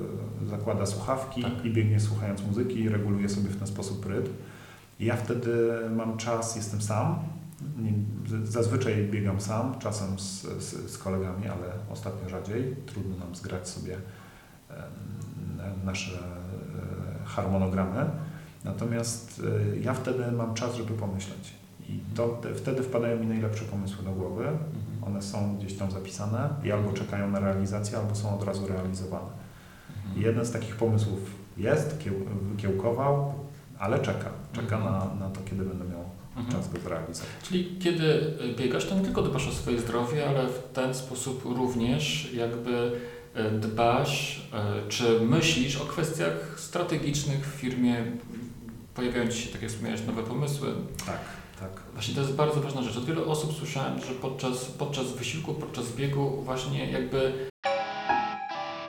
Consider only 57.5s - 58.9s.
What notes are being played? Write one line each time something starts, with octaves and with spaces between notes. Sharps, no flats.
G#3 E4 C#5 G5
G#5
E4 D5